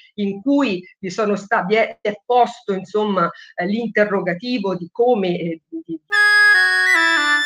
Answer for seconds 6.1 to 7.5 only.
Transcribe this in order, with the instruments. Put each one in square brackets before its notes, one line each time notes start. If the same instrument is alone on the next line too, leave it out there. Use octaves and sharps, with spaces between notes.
[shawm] G#4 [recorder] A6
[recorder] G#6
[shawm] F#4
[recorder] B6
[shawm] E4 [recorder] A6
[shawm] D4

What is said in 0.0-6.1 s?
in cui vi, sta, vi è, è posto insomma, eh, l'interrogativo di come, eh, di,